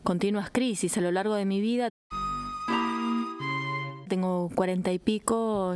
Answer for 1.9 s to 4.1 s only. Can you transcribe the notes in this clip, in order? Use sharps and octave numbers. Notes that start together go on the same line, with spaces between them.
G1 D#6
A#3 E4 G4 A#5
C#3 C6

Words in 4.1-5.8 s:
tengo cuarenta y pico,